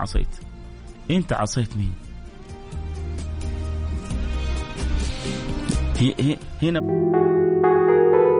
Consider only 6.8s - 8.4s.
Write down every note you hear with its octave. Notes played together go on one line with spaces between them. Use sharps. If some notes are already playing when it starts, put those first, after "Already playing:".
Already playing: G2 E3 G#3 E4 F#4
F4 G4
F#4 G#4
F#4 G#4
G#4 A#4
A4 B4